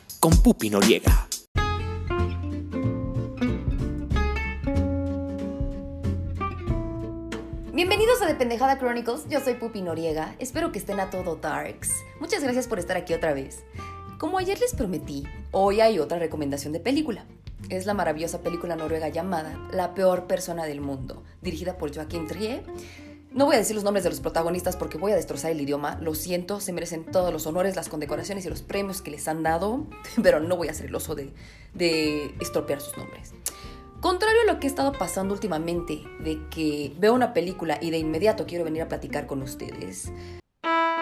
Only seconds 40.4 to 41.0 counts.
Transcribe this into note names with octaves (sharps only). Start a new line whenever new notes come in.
E4